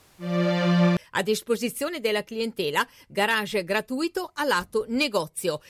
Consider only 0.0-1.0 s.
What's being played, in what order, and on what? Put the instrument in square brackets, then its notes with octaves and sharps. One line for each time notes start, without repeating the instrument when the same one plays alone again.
[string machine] F3 D5